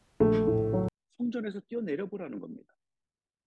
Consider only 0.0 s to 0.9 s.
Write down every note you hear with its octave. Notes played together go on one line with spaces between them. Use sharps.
A#1 A3
A2
F#3